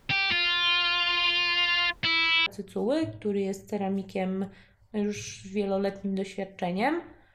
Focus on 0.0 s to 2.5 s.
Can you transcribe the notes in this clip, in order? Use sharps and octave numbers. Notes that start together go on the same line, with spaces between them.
G4
F4
E4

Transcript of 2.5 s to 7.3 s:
Cycuły, który jest ceramikiem już z wieloletnim doświadczeniem.